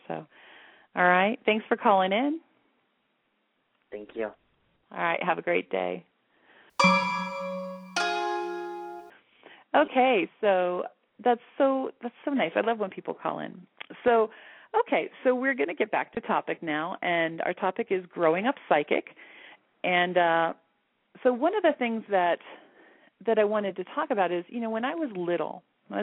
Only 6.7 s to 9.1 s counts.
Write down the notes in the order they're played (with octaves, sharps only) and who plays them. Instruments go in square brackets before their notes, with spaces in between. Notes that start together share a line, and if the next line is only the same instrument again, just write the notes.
[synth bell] F#3 B5 [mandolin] C#5 D6
[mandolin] F4 G#4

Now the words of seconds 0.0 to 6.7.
So, all right. Thanks for calling in. Thank you. All right. Have a great day.